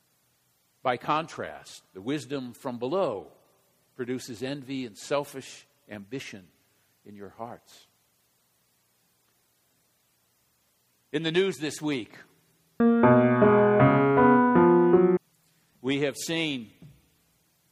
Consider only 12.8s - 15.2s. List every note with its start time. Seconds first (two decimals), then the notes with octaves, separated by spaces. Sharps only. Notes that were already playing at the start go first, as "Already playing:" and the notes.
Already playing: A#3
13.03 B2
13.42 G#3
13.80 C#3
14.17 B3
14.55 F3
14.93 F#3